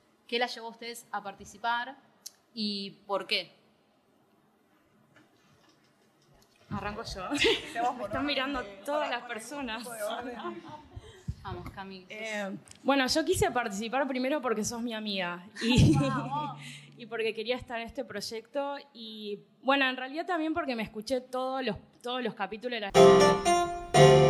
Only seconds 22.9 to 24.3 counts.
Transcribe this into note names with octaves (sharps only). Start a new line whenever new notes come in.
C2 C3 F3 C4
D4
F4
D2 C3 F3 F4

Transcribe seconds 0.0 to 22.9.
¿qué la llevó a ustedes a participar y por qué? Arranco yo. Me están mirando todas las personas. Vamos, Cami. Eh, bueno, yo quise participar primero porque sos mi amiga y, y, porque quería estar en este proyecto. Y bueno, en realidad también porque me escuché todos los, todos los capítulos de la